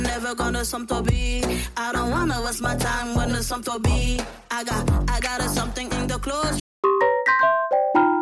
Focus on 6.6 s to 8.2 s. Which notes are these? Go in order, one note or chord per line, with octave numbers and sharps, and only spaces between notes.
G4 C6 C#6 D#6
B4 C#5 A#5 A#6
C6 G6 A#6 B6
E5 C6 G6
C5 D5 G5
D#4 F4 G5 A#5 B5 F6